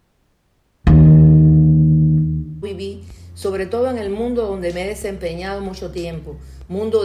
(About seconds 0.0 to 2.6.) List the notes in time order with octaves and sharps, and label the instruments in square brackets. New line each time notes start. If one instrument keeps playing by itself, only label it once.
[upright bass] D#2 D3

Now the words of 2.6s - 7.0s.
viví, sobre todo en el mundo donde me he desempeñado mucho tiempo, mundo